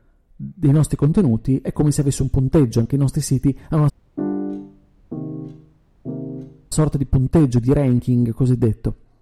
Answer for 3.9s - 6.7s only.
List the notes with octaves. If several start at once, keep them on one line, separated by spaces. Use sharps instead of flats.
D3 G3 D4 F4
C3 D#3 A#3
C3 D#3 A#3